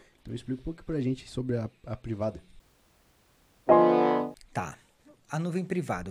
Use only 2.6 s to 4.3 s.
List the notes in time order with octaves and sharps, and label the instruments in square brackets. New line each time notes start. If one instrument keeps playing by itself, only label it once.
[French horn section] D3 B3 [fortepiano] F3 [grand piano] D#5 G#5 C6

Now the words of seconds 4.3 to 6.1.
Tá. A nuvem privada.